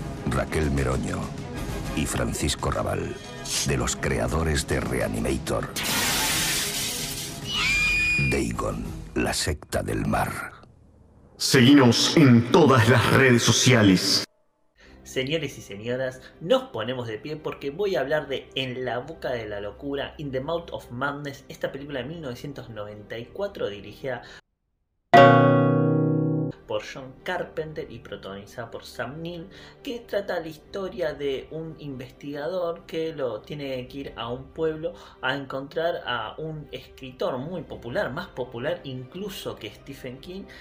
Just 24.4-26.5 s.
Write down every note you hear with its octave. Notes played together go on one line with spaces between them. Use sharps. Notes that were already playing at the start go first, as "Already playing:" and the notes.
B2 D#3 C#4 C#5 F5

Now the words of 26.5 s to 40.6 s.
por John Carpenter y protagonizada por Sam Neill, que trata la historia de un investigador que lo tiene que ir a un pueblo a encontrar a un escritor muy popular, más popular incluso que Stephen King,